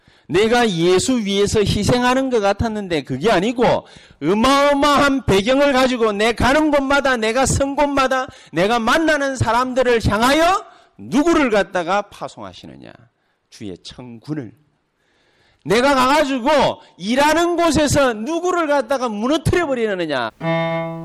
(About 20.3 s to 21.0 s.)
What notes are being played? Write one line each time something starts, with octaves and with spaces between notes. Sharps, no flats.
E3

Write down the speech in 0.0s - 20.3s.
내가 예수 위해서 희생하는 것 같았는데 그게 아니고 어마어마한 배경을 가지고 내 가는 곳마다 내가 선 곳마다 내가 만나는 사람들을 향하여 누구를 갖다가 파송하시느냐? 주의 청군을. 내가 가가지고 일하는 곳에서 누구를 갖다가 무너뜨려 버리느냐?